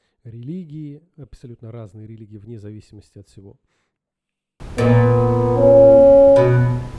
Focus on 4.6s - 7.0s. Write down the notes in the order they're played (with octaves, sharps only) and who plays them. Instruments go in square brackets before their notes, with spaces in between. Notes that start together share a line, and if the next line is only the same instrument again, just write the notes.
[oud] A#2 [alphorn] B3
[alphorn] C#4
[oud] B2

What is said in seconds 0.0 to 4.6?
религии, абсолютно разные религии вне зависимости от всего,